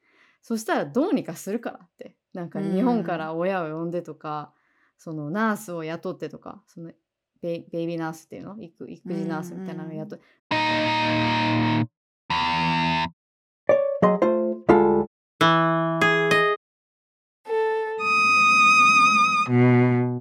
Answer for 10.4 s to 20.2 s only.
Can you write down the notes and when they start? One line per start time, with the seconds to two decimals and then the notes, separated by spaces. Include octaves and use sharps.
10.52 A#2 D#4
12.30 E2
13.69 C#5 D5
14.02 F#3 G#4 D#5 C6
14.22 A3 F4 C5
14.69 D2 G3 G#3 F4 A4
15.41 E3
16.01 G#4
16.31 D#5
17.46 A4
18.03 D#6
19.49 B2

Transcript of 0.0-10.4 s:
そしたらどうにかするからってなんか日本から親を呼んでとか、そのナースを雇ってとかそのベイビーナースっていうの？育育児ナースみたいなのを雇って、